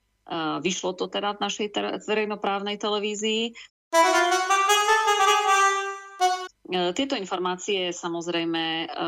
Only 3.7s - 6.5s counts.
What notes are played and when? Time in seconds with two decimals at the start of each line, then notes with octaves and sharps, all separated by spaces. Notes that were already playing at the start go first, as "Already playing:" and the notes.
3.94 E4
4.04 F#4
4.13 F4
4.31 F#4
4.50 G4
4.69 G#4
4.88 A4
5.07 G#4
5.19 G4
5.26 G#4
5.45 G4
6.21 F#4